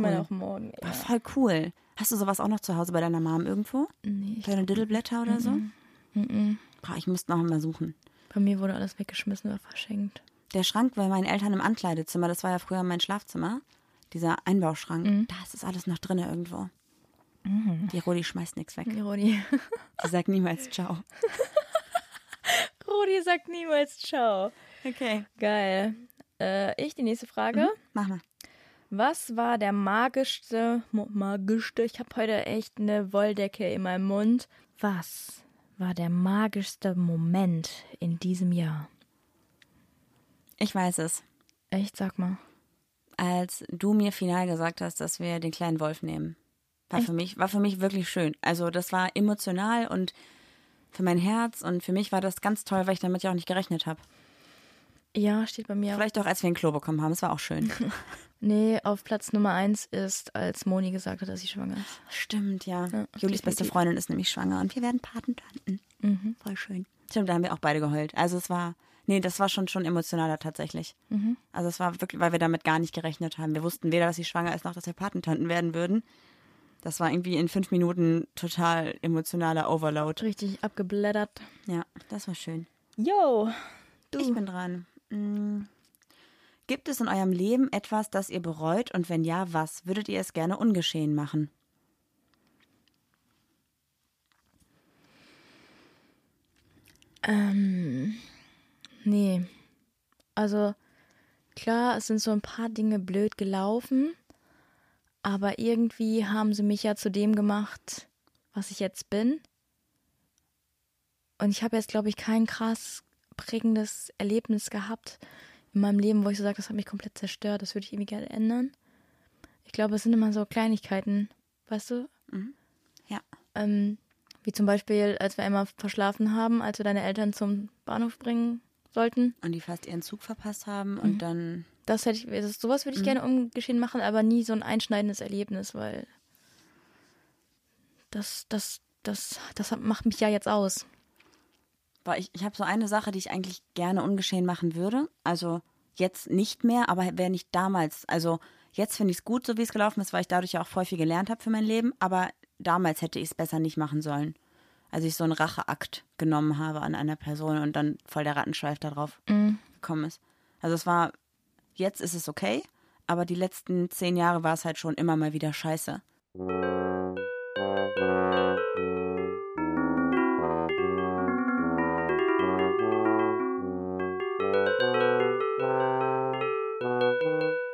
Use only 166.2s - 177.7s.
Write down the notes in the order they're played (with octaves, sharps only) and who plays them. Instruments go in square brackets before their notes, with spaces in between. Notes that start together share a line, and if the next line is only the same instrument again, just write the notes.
[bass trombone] F#2
[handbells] A4
C5
B4
[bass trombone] G2 [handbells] C5
[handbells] C5
[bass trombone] F#2 [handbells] B4
[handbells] C5
B4
A4
[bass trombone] F#2 [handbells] A4
[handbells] A4
G4
[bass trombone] E2 [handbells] D#4
[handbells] C4
C4
F#4
E4
[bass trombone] E2
[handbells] G4
[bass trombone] F#2 [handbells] F#4
[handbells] F#4
C4
B3
C4
B3
[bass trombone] E2 [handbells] C4
[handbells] E4
E4
F#4
G4
E4
[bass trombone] F#2 [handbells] F#4
[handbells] G4
[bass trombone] A2 [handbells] F#4
[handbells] F#4
E4
F#4
C4
[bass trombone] F#2
[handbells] F#4
G4
[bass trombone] G2 [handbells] A4
[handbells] B4
C5
[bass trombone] B2 [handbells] C5
[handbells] A4
B4
G4
A4
[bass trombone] C3 [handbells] B4
[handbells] C5
A4
G4
A4
[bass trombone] B2 [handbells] B4
[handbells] B4
[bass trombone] D#3 [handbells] B4
[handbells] B4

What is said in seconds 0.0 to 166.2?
meine auch morgen. Ja. voll cool. Hast du sowas auch noch zu Hause bei deiner Mom irgendwo? Nee, Kleine Diddleblätter oder so? Boah, ich müsste noch mal suchen. bei mir wurde alles weggeschmissen oder verschenkt. Der Schrank bei meinen Eltern im Ankleidezimmer, das war ja früher mein Schlafzimmer. Dieser Einbauschrank, Mhm. da ist das alles noch drin irgendwo. Die Rodi schmeißt nichts weg. Rodi. Die sagt niemals Ciao. Rodi sagt niemals Ciao. Okay. Geil. Äh, ich die nächste Frage. Mach mal. Was war der magischste, magischste, ich habe heute echt eine Wolldecke in meinem Mund. Was war der magischste Moment in diesem Jahr? Ich weiß es. Echt, sag mal. Als du mir final gesagt hast, dass wir den kleinen Wolf nehmen. War für mich, war für mich wirklich schön. Also das war emotional und für mein Herz und für mich war das ganz toll, weil ich damit ja auch nicht gerechnet habe. Ja, steht bei mir. Vielleicht auch, als wir ein Klo bekommen haben. Es war auch schön. Nee, auf Platz Nummer eins ist, als Moni gesagt hat, dass sie schwanger ist. Stimmt, ja. Ja, Julis beste. Freundin ist nämlich schwanger und wir werden Patentanten. Mhm. Voll schön. Stimmt, da haben wir auch beide geheult. Also es war, nee, das war schon schon emotionaler tatsächlich. Mhm. Also es war wirklich, weil wir damit gar nicht gerechnet haben. Wir wussten weder, dass sie schwanger ist, noch, dass wir Patentanten werden würden. Das war irgendwie in fünf Minuten total emotionaler Overload. Richtig abgeblättert. Ja, das war schön. Yo, Ich bin dran. Mm. Gibt es in eurem Leben etwas, das ihr bereut und wenn ja, was? Würdet ihr es gerne ungeschehen machen? Ähm, nee. Also, klar, es sind so ein paar Dinge blöd gelaufen, aber irgendwie haben sie mich ja zu dem gemacht, was ich jetzt bin. Und ich habe jetzt, glaube ich, kein krass prägendes Erlebnis gehabt in meinem Leben, wo ich so sage, das hat mich komplett zerstört, das würde ich irgendwie gerne ändern. Ich glaube, es sind immer so Kleinigkeiten, weißt du? Ja. Ähm, wie zum Beispiel, als wir einmal verschlafen haben, als wir deine Eltern zum Bahnhof bringen sollten. Und die fast ihren Zug verpasst haben und dann. Das hätte ich, das, sowas würde ich gerne ungeschehen machen, aber nie so ein einschneidendes Erlebnis, weil das, das, das, das macht mich ja jetzt aus. Boah, ich, ich habe so eine Sache, die ich eigentlich gerne ungeschehen machen würde. Also jetzt nicht mehr, aber wäre nicht damals. Also jetzt finde ich es gut, so wie es gelaufen ist, weil ich dadurch ja auch voll viel gelernt habe für mein Leben. Aber damals hätte ich es besser nicht machen sollen. Also ich so einen Racheakt genommen habe an einer Person und dann voll der Rattenschweif darauf gekommen ist. Also es war, jetzt ist es okay, aber die letzten zehn Jahre war es halt schon immer mal wieder scheiße.